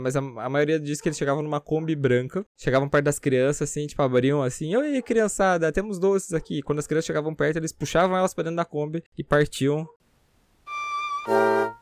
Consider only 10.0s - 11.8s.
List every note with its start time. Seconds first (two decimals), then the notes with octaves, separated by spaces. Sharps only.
10.69 D6
11.28 A2 G4 A#4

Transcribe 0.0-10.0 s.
Mas a, a, maioria diz que eles chegavam numa Kombi branca, chegavam perto das crianças, assim, tipo, abriam assim, oi, criançada, temos doces aqui. Quando as crianças chegavam perto, eles puxavam elas pra dentro da Kombi e partiam.